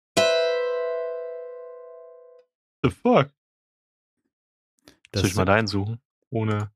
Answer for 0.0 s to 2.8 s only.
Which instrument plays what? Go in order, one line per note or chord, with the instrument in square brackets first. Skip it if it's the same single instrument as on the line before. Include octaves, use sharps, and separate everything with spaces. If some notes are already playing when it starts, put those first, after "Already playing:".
[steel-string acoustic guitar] B4 C5 E5